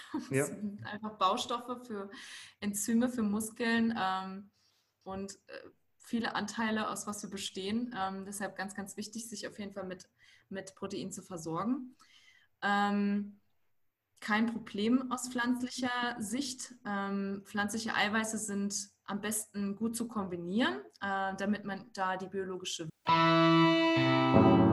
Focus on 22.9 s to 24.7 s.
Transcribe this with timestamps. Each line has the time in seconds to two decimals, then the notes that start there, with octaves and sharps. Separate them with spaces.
23.09 E3 E4 B5
23.97 C3
24.34 F#2 A2